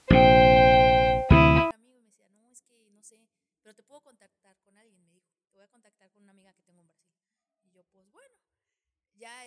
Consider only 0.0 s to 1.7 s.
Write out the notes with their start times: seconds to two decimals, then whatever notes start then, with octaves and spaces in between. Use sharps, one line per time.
0.10 A#1 C3 C5 G5
1.30 D2 C3 E3 E4 D#6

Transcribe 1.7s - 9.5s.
amigo y me decía, no, es que no sé, pero te puedo contactar con alguien, me dijo. Te voy a contactar con una amiga que tengo en Brasil. Y yo, pues bueno, ya